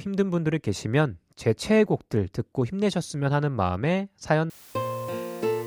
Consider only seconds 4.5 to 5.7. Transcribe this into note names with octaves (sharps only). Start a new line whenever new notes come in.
A#2 C5
F3 A#3
A#2 A4